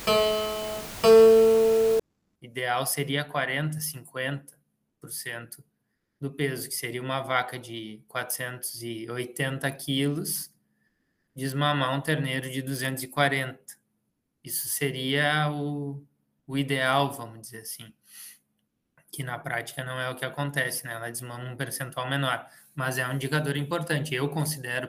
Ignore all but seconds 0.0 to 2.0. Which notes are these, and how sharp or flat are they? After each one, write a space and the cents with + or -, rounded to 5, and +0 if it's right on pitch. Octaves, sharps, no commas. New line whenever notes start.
A3 -45
A3 +25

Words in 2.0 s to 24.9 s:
Ideal seria 40, 50% do peso, que seria uma vaca de 480 quilos desmamar um terneiro de 240. Isso seria o, o ideal, vamos dizer assim. Que na prática não é o que acontece, né? Ela desmama um percentual menor mas é um indicador importante, eu considero